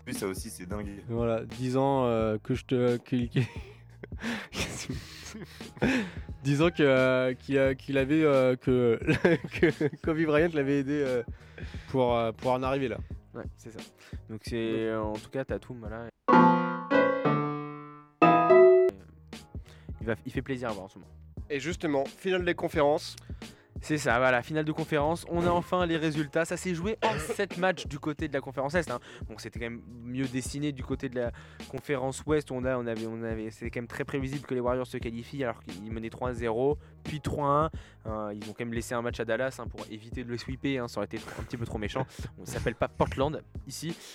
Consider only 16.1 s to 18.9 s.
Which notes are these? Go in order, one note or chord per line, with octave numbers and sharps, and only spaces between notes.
F3 B3 C#6
C#4 B4 C5
D3
E3 D#4 F5 D#6 E7
F#4 E5